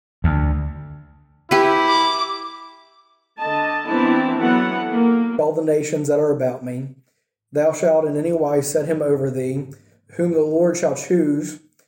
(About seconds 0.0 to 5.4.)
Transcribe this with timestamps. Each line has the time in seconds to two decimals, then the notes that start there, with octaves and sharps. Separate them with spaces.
0.24 D2
1.51 E4 G4 B4
1.89 D6
3.39 D3 D#5 A5
3.87 E3 B3 C4 D4 E4 A5
4.38 E3 F#3 B3 A4 F#5
4.91 A#3